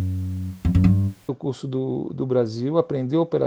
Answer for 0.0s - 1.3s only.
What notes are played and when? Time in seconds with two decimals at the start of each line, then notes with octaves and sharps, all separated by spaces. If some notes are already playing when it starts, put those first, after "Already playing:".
Already playing: F#2
0.65 F2
0.75 F#2
0.84 G2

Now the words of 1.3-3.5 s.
o curso do, do Brasil, aprender a operar